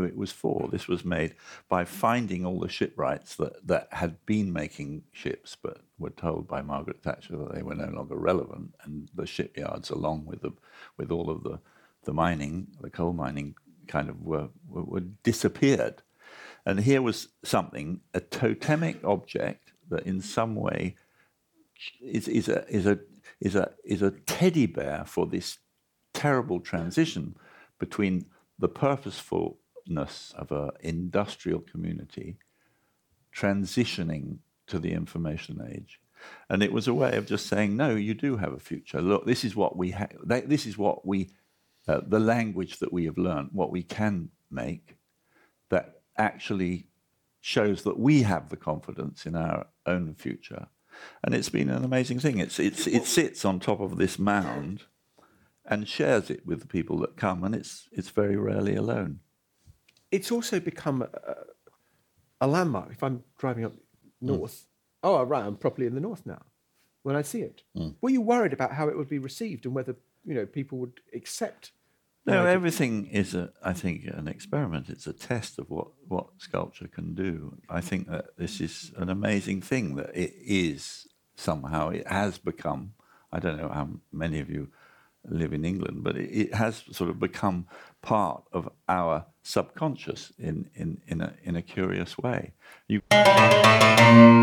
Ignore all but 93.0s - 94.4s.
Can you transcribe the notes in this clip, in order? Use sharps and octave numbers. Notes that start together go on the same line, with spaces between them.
G#3
G3
A2 A3
G#3
A2 A3
A2 A3
A#2 A#3